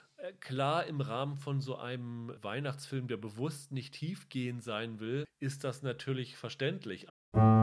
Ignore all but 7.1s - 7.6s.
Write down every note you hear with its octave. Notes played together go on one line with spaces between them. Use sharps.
A2